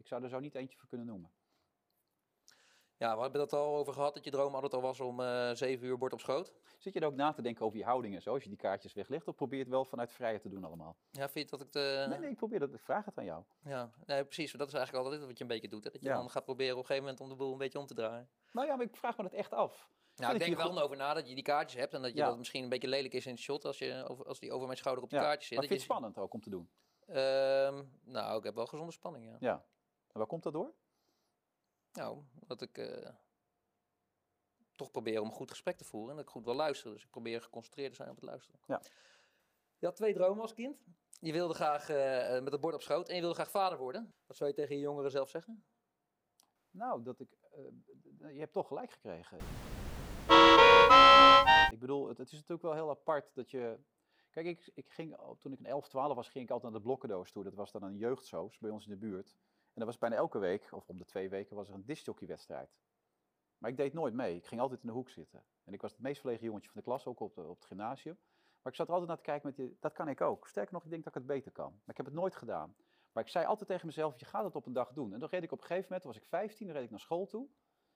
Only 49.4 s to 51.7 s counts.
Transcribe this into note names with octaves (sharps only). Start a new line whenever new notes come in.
E4 A#4 C#5
A#4 B4 C#5
C#4 C6 E6
G5 A#5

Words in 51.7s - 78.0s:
Ik bedoel, het, het is natuurlijk wel heel apart dat je... Kijk, ik, ik ging, toen ik een 11, 12 was, ging ik altijd naar de Blokkendoos toe. Dat was dan een jeugdsoos bij ons in de buurt. En dat was bijna elke week, of om de twee weken, was er een discjockeywedstrijd. Maar ik deed nooit mee. Ik ging altijd in de hoek zitten. En ik was het meest verlegen jongetje van de klas, ook op, op het gymnasium. Maar ik zat er altijd naar te kijken met die, dat kan ik ook. Sterker nog, ik denk dat ik het beter kan. Maar ik heb het nooit gedaan. Maar ik zei altijd tegen mezelf, je gaat het op een dag doen. En dan reed ik op een gegeven moment, toen was ik 15, dan reed ik naar school toe.